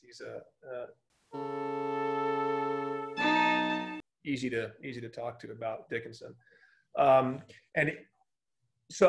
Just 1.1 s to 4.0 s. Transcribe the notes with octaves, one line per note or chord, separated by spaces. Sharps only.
C#3 A4
B1 D#4 A5